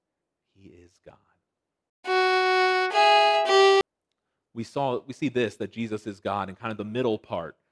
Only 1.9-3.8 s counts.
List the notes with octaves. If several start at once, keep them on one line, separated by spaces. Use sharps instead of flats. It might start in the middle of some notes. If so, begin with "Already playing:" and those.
F#4
G#4 E5
G4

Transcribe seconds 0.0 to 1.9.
He is God.